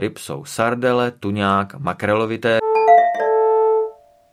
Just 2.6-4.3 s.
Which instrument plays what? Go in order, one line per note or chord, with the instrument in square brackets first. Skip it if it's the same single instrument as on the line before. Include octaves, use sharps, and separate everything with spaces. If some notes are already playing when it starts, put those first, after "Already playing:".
Already playing: [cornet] A4
[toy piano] A5
F5
E5
E5
[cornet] A4 [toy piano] D5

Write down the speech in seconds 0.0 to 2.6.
ryb jsou sardele, tuňák, makrelovité